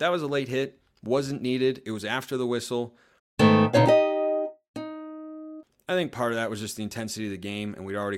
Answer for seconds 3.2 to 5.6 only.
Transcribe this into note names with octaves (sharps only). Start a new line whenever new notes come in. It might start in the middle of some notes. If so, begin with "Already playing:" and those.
G#2 D#3 A3 B3
B2 D3 D#4 C#5 F5
D#4 G4 D#5
D#4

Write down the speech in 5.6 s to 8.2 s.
I think part of that was just the intensity of the game, and we'd already